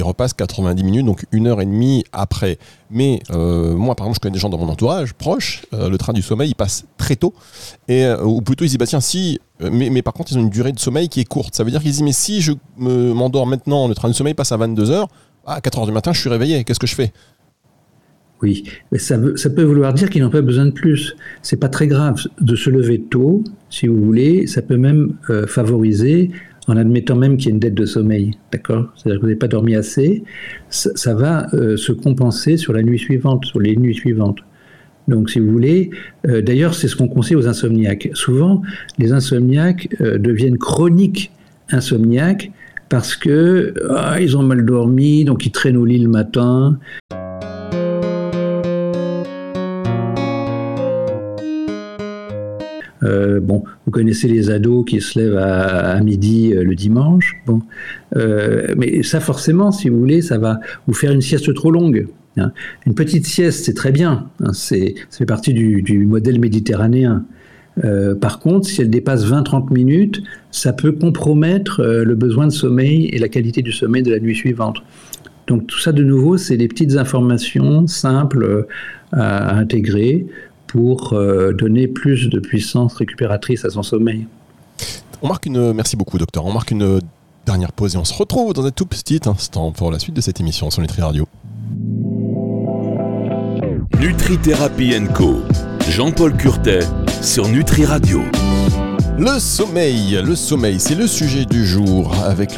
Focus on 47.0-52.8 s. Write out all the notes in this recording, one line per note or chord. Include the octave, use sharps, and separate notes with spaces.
F#2
G#3
F3
G#3
F3
F3
C#4
F#3
F#3
A#2
C#4
A#2
F3
G#2
D#4
G#3
G#3
G#2
D#4